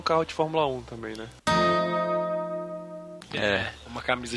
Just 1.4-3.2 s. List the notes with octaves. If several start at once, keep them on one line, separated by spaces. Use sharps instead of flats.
F3 A3 D#4